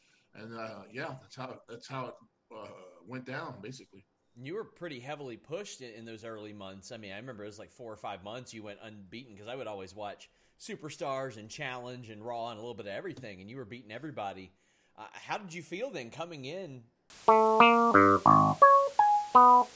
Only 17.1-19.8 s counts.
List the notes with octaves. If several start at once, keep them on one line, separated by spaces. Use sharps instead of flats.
A3
A#3
G2
G#1
C#5
G#5
B3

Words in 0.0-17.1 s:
and uh, yeah, that's how that's how it uh, went down basically. You were pretty heavily pushed in, in, those early months. I mean, I remember it was like four or five months you went unbeaten because I would always watch Superstars and Challenge and Raw and a little bit of everything, and you were beating everybody. Uh, how did you feel then coming in,